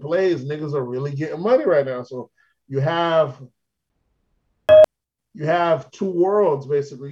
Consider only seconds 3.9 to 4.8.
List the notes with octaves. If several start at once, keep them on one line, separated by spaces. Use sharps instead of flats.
D#5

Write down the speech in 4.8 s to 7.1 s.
you have two worlds basically.